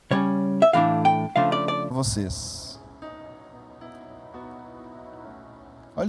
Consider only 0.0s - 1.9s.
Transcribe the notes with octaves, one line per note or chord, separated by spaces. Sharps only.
C#3 G3 C#4 C#5
E5
A2 E3 A3 D4 F5
G5
C#3 F3 A3 D4 F5
D5
D5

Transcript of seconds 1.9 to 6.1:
vocês. Olha